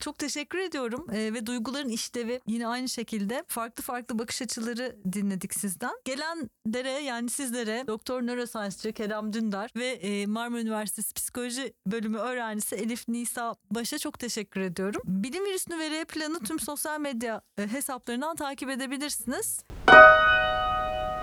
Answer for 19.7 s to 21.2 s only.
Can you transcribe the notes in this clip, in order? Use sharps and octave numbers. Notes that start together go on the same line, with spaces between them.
D#5 F#5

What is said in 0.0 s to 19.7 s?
Çok teşekkür ediyorum e, ve duyguların işlevi yine aynı şekilde farklı farklı bakış açıları dinledik sizden. Gelenlere yani sizlere Doktor Neuroscience'cı Kerem Dündar ve e, Marmara Üniversitesi Psikoloji Bölümü öğrencisi Elif Nisa Baş'a çok teşekkür ediyorum. Bilim Virüsünü ve R Planı tüm sosyal medya e, hesaplarından takip edebilirsiniz.